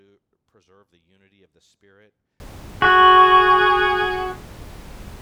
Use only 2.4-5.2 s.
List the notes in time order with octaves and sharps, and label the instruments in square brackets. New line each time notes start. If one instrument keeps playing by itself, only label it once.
[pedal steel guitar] F#4 [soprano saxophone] G#4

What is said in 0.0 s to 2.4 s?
preserve, the unity of the Spirit